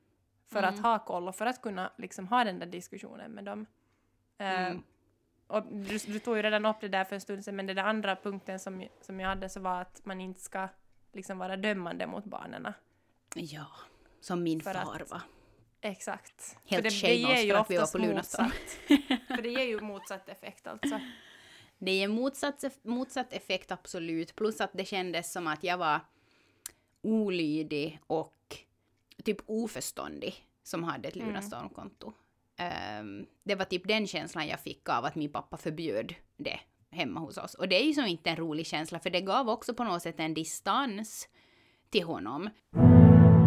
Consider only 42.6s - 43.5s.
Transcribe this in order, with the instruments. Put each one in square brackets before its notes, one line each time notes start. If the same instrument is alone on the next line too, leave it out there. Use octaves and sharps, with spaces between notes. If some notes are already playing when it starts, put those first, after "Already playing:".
[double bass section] A1 F#2 B2 E3 A3 B3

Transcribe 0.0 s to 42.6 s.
för mm. att ha koll och för att kunna liksom ha den där diskussionen med dem. Eh, mm. Uh, och du, du tog ju redan upp det där för en stund sedan, men den andra punkten som, som jag hade så var att man inte ska liksom vara dömande mot barnen. Ja, som min för far att, var. Exakt. Helt för det, det ger ju oftast motsatt. för det ger ju motsatt effekt alltså. Det ger motsatt, motsatt effekt absolut, plus att det kändes som att jag var olydig och typ oförståndig som hade ett Lunarstorm-konto. Um, det var typ den känslan jag fick av att min pappa förbjöd det hemma hos oss. Och det är ju som inte en rolig känsla, för det gav också på något sätt en distans till honom.